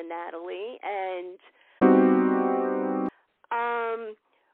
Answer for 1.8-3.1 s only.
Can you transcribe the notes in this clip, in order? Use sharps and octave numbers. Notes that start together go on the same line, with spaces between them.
G3 B3 C4 D#4 F#4 G4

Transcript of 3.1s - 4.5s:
um,